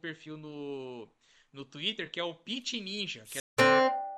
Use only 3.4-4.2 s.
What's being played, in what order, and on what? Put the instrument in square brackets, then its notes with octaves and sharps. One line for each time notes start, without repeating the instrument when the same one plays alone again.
[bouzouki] D3 C4